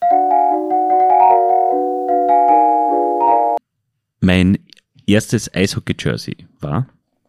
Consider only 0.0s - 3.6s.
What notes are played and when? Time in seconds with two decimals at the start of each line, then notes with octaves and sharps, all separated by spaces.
0.02 F5
0.10 D4 F#4 D5 F#5
0.30 F5 G#5
0.51 D#4 F#4 D5
0.71 F#5
0.90 F#4 D5 F#5
1.00 F#5
1.10 F5 G#5
1.20 F#5 A#5
1.29 F#4 A#4 D5 F5
1.49 F#5
1.69 D4 F#4 B4
2.08 D4 F#4 B4 F5
2.29 F5 G#5
2.48 D#4 A#4 D5 F5 G#5
2.88 D4 F4 G#4 B4 D5
3.21 A#5
3.27 D#4 A#4 D5 F5 G#5